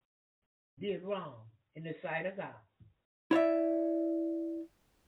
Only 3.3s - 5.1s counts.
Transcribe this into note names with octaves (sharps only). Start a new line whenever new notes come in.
E4 C#5 D5 E5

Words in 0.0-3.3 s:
did wrong in the sight of God.